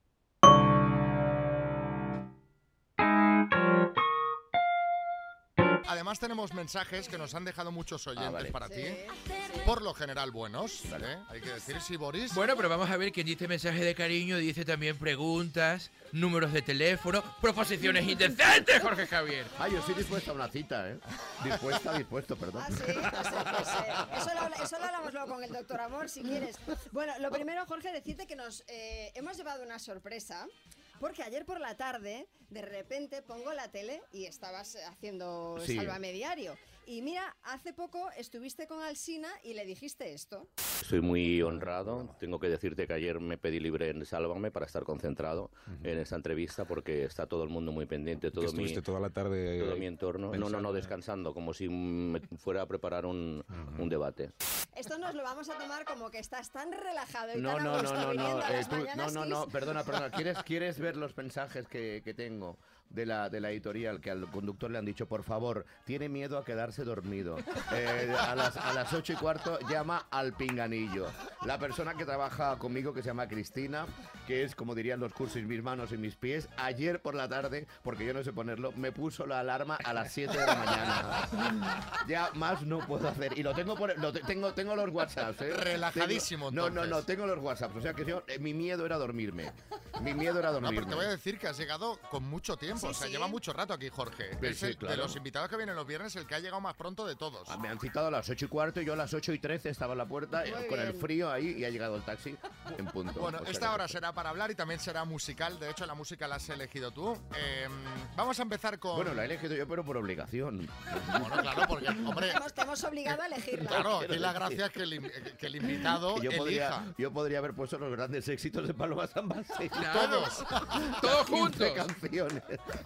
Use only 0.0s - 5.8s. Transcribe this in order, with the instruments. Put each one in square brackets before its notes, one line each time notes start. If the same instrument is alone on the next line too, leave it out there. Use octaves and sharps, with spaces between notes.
[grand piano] C2 D3 [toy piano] C#6
[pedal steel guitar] G#3 D#4 E4 G#4
F3 G3 A#4 C#5
A#4 C#6 D#6
F5
F3 F#3 C#4 D4 A#4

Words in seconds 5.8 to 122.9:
Además, tenemos mensajes que nos han dejado muchos oyentes vale. para ti. Por lo general, buenos. ¿eh? Hay que decir, sí, Boris. Bueno, pero vamos a ver quién dice mensaje de cariño, dice también preguntas, números de teléfono, proposiciones indecentes, Jorge Javier. Ah, yo estoy dispuesta a una cita, ¿eh? Dispuesta, dispuesto, perdón. Ah, sí, pues, eh, pues, eh, eso, lo, habla- eso lo hablamos luego con el doctor Amor, si quieres. Bueno, lo primero, Jorge, decirte que nos eh, hemos llevado una sorpresa. Porque ayer por la tarde, de repente pongo la tele y estabas haciendo Sí. Sálvame Diario. Y mira, hace poco estuviste con Alsina y le dijiste esto. Estoy muy honrado. Tengo que decirte que ayer me pedí libre en Sálvame para estar concentrado en esta entrevista porque está todo el mundo muy pendiente, todo mi, estuviste toda la tarde todo mi entorno. No, no, no, pensando. descansando, como si me fuera a preparar un, un debate. Esto nos lo vamos a tomar como que estás tan relajado y No, tan no, no, gusto no, no, eh, tú- no, no, no, perdona, perdona. ¿Quieres, quieres ver los mensajes que, que tengo de la, de la editorial? Que al conductor le han dicho, por favor, tiene miedo a quedarse dormido. Eh, a, las, a las ocho y cuarto llama al pinganillo. La persona que trabaja conmigo, que se llama Cristina, que es, como dirían los cursos, mis manos y mis pies, ayer por la tarde, porque yo no sé ponerlo, me puso la alarma a las 7 de la mañana. Ya más no puedo hacer. Y lo tengo por, lo te- tengo, tengo los WhatsApps, ¿eh? Relajadísimo, Tengo- No, no, no, tengo los WhatsApps. O sea que yo, eh, mi miedo era dormirme. Mi miedo era No, dormirme. pero te voy a decir que has llegado con mucho tiempo. Sí, o sea, sí. lleva mucho rato aquí, Jorge. Es sí, el- de los invitados que vienen los viernes el que ha llegado más pronto de todos. Ah, Me han citado a las 8 y cuarto y yo a las 8 y 13 estaba en la puerta Muy con el frío ahí y ha llegado el taxi en punto. Bueno, esta hora será para hablar y también será musical. De hecho, la música la has elegido tú. Eh, vamos a empezar con. Bueno, la he elegido yo, pero por obligación. Bueno, claro, porque, hombre. Te hemos obligado a elegirla. Claro, aquí la gracia es que el, que el invitado Que yo, elija. podría, yo podría haber puesto los grandes éxitos de Paloma San Basilio. Todos. Todos juntos. canciones.